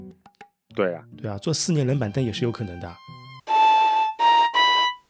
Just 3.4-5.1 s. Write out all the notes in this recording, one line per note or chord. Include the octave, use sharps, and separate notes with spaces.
A5
A#5
B5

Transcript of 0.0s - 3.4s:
对啊，对啊，做四年冷板凳也是有可能的。